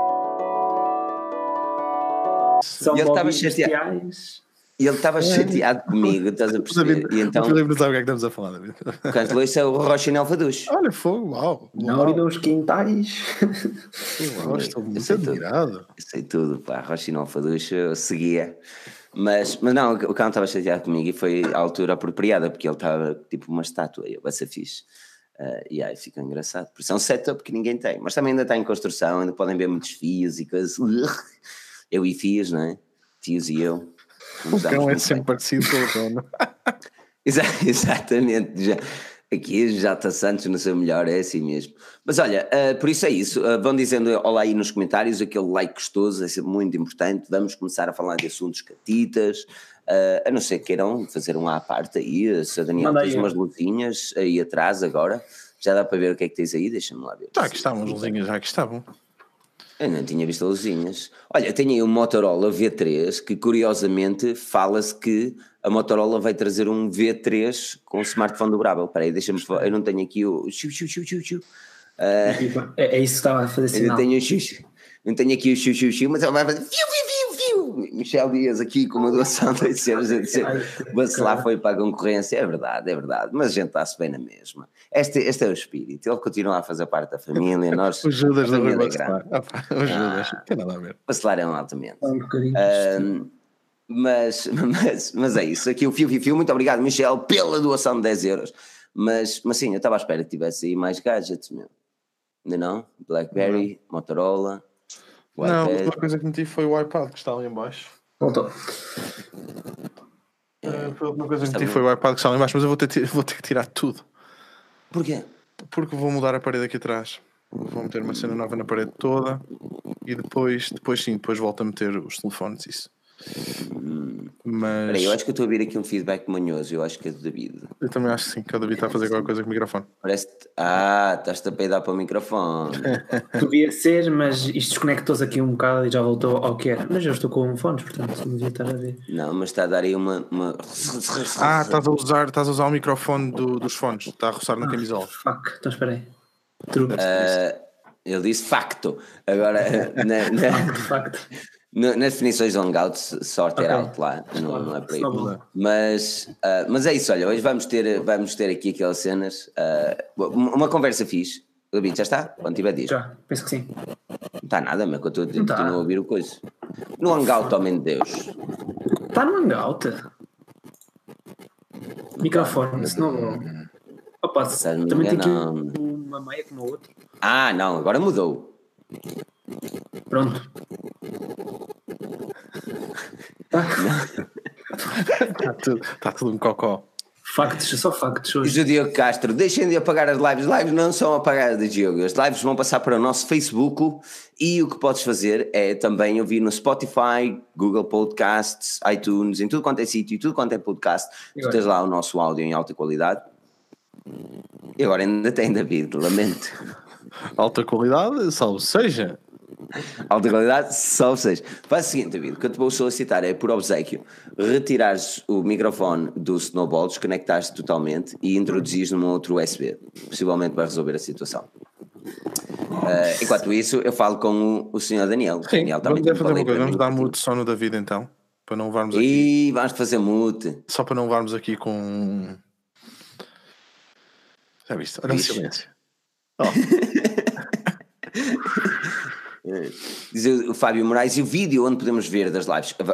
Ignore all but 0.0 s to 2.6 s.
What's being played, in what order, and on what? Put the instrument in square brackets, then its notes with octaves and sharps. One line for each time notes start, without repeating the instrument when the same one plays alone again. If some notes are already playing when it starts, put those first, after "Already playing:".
Already playing: [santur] F#3 B3 E4 B4
D4
A3
F#3 B4
A3
F#5
E4
D5
E4 E5
E4
D5
A3
D4 B4
D4
D5
A3
D4 F#5
D4
E5
A3
F#3 D5
B3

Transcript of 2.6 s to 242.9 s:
São ele estava chateado. E ele estava chateado comigo, estás a perceber? E então, o Filipe não sabe o que é que estamos a falar, canto isso é o Rochinel Faducho. Olha, fogo, uau. Não uau. dos quintais. Uau, estou muito é tudo. admirado. Eu sei tudo, pá, Rochinol Faducho, eu seguia. Mas, mas não, o cão estava chateado comigo e foi à altura apropriada, porque ele estava tipo uma estátua, eu, vai ser fixe. Ah, e aí fica engraçado. Por isso é um setup que ninguém tem, mas também ainda está em construção, ainda podem ver muitos fios e coisas. Eu e fios, não é? Tios e eu. O cão é sempre bem. parecido com o dono. Exa- Exatamente, já. Aqui já está Santos no seu melhor, é assim mesmo. Mas olha, ah, por isso é isso. Ah, vão dizendo olá aí nos comentários, aquele like gostoso, é sempre muito importante. Vamos começar a falar de assuntos catitas, ah, a não ser que queiram fazer um à parte aí. Se a Daniel tens umas luzinhas aí atrás agora, já dá para ver o que é que tens aí, deixa-me lá ver. Já aqui estavam, os luzinhos, já aqui estavam. Eu não tinha visto luzinhas. Olha, tenho aí um Motorola V3 que curiosamente fala-se que a Motorola vai trazer um V3 com um smartphone dobrável. Espera aí, deixa-me. fa- Eu não tenho aqui o. Chiu, chiu, chiu, chiu, chiu. É, é, isso que estava a fazer sinal. Eu tenho, o eu tenho aqui o xuxu, mas ele vai fazer fiu, fiu, fiu, Michel Dias aqui com uma doação de 8 euros a dizer mas lá foi para a concorrência, é verdade, é verdade, mas a gente está-se bem na mesma. Este, este é o espírito, ele continua a fazer parte da família, nós... o Judas da Rui Bacelar. O Judas, ah, tem nada a ver. Bacelar é um altamente. um bocadinho. Uh, mas, mas, mas é isso, aqui o Fio Fio Fio, muito obrigado Michel pela doação de 10 euros. Mas, mas sim, eu estava à espera que tivesse aí mais gadgets, meu. Ainda não? Blackberry, não. Motorola. Não, a última coisa que meti foi o iPad que está ali em baixo. Voltou. Foi a última coisa que meti foi o iPad que está ali em baixo, mas eu vou ter, vou ter que tirar tudo. Porquê? Porque vou mudar a parede aqui atrás. Vou meter uma cena nova na parede toda e depois, depois sim, depois volto a meter os telefones isso. Mas. Peraí, eu acho que eu estou a ouvir aqui um feedback manhoso, eu acho que é do David. Eu também acho que sim, que o David está a fazer alguma coisa com o microfone. Parece Ah, estás-te a peidar para o microfone. Devia ser, mas isto desconectou-se aqui um bocado e já voltou ao que era. Mas eu estou com fones, portanto não devia estar a ver. Não, mas está a dar aí uma. uma... Ah, estás a usar, estás a usar o microfone do, dos fones, está a roçar na ah, camisola. Fuck, então espera aí. Uh, ele disse facto. Agora, na, na... facto. No, nas definições de Hangout, sorte okay. out lá, não, não é para aí. Mas, uh, mas é isso, olha, hoje vamos ter, vamos ter aqui aquelas cenas, uh, uma conversa fixe. David, já está? Quando tiver disso. Já, penso que sim. Não está nada, mas que eu estou a tá. a ouvir o coisa. No Hangout, homem de Deus. Está no Hangout? Microfone, se não. Opa, também tem aqui uma meia como a outra. Ah, não, agora mudou. Pronto. Está tudo, tá tudo um cocó. Factos, só factos hoje. Diz o Diogo Castro, deixem de apagar as lives. Lives não são apagadas, Diogo. As lives vão passar para o nosso Facebook e o que podes fazer é também ouvir no Spotify, Google Podcasts, iTunes, em tudo quanto é sítio, tudo quanto é podcast. Tu tens lá o nosso áudio em alta qualidade. E agora ainda tem, David, lamento. Alta qualidade, salvo seja. Alta qualidade, só vocês. Faz o seguinte, David, o que eu te vou solicitar é, por obsequio, retirares o microfone do Snowball, desconectares totalmente e introduzires num outro USB. Possivelmente vai resolver a situação. Uh, enquanto isso, eu falo com o, o senhor Daniel. Sim, Daniel também vamos fazer uma coisa, vamos dar mute só no David então, para não levarmos aqui. E vamos fazer mute. Só para não levarmos aqui com. Já viste? Olha o silêncio. Oh. Diz o Fábio Moraes, e o vídeo onde podemos ver das lives